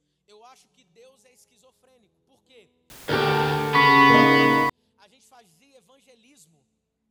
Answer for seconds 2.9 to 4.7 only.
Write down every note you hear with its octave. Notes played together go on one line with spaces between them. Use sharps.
D2 G4 A4 A#4
C#3 B3 B5 C#6 B6
A#3 D#4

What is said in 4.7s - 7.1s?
A gente fazia evangelismo,